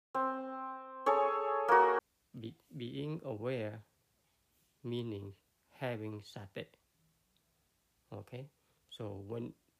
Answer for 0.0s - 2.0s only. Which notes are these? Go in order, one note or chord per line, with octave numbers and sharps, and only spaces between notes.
C4
G#4 A4 C#5
A#3 F#4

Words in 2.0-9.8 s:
be, being aware meaning having sati. Okay, so when